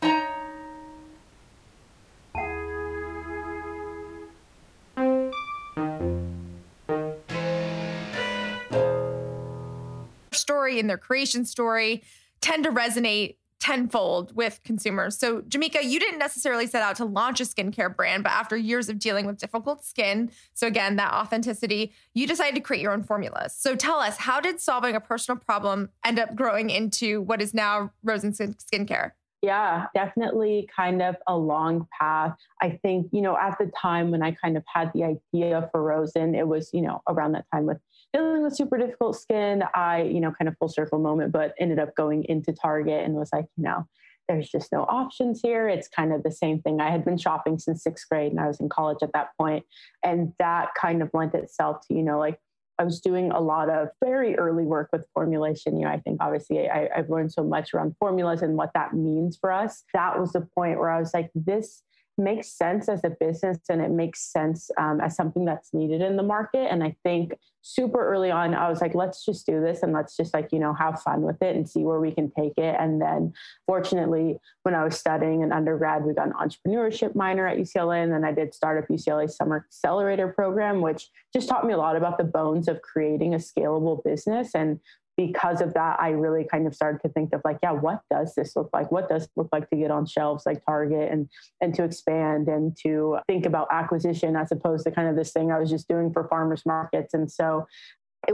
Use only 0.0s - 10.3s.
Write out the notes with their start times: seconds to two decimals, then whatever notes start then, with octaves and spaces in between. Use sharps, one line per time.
0.02 D#4 C#5 A#5
2.35 D#2 E4 G#4 F#5 A5
4.97 C4
5.32 D6
5.77 D#3
6.00 F2
6.89 D#3
7.30 G#2 E3 C#4 E4 C5
8.13 B4 D5
8.70 E2 B2 D#4 G#4 C5 F5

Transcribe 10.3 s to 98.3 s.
story, in their creation story, tend to resonate tenfold with consumers. So, Jamika, you didn't necessarily set out to launch a skincare brand, but after years of dealing with difficult skin, so again, that authenticity, you decided to create your own formulas. So, tell us, how did solving a personal problem end up growing into what is now Rosen Skincare? Yeah, definitely kind of a long path. I think, you know, at the time when I kind of had the idea for Rosen, it was, you know, around that time with dealing with super difficult skin. I, you know, kind of full circle moment, but ended up going into Target and was like, you know, there's just no options here. It's kind of the same thing. I had been shopping since sixth grade and I was in college at that point, And that kind of lent itself to, you know, like I was doing a lot of very early work with formulation. You know, I think obviously I, I've learned so much around formulas and what that means for us. That was the point where I was like, this makes sense as a business and it makes sense um, as something that's needed in the market. And I think super early on, I was like, let's just do this and let's just like, you know, have fun with it and see where we can take it. And then fortunately, when I was studying in undergrad, we got an entrepreneurship minor at UCLA. And then I did start up UCLA Summer Accelerator program, which just taught me a lot about the bones of creating a scalable business and because of that, I really kind of started to think of like, yeah, what does this look like? What does it look like to get on shelves like Target and and to expand and to think about acquisition as opposed to kind of this thing I was just doing for farmers markets. And so it